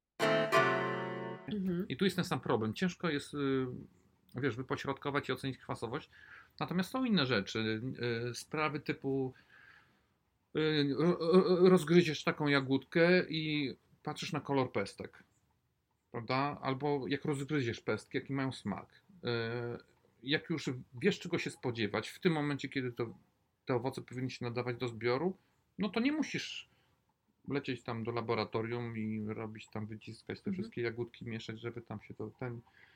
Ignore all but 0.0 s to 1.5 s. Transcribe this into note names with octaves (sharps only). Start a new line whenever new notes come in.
A#2 D#3 A3 C4
C3 F#3 G#3 A3 F4 G4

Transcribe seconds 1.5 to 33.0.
Mhm. I tu jest ten sam problem. Ciężko jest, wiesz, wypośrodkować i ocenić kwasowość. Natomiast są inne rzeczy. y, Sprawy typu y, ro- ro- rozgryziesz taką jagódkę i patrzysz na kolor pestek. Prawda? Albo jak rozgryziesz pestki, jaki mają smak. Y, Jak już wiesz, czego się spodziewać, w tym momencie, kiedy to, te owoce powinny się nadawać do zbioru, no to nie musisz lecieć tam do laboratorium i robić tam, wyciskać te Mhm. wszystkie jagódki, mieszać, żeby tam się to ten.